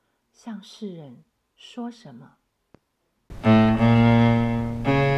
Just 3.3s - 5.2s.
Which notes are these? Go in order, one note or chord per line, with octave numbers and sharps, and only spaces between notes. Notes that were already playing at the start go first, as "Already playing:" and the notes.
A2
A#2
C#3